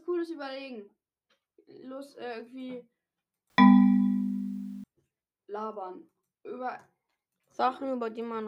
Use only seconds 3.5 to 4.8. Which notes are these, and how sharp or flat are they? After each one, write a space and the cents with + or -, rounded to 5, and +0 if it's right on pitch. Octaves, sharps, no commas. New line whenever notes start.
G3 +35 B3 +20